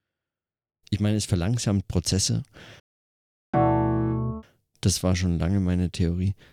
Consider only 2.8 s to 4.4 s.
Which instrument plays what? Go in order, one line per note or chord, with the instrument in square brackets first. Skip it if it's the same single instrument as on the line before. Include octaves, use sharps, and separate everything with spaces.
[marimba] D2 D5 F#5 [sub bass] B2 [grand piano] E3 [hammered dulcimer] A3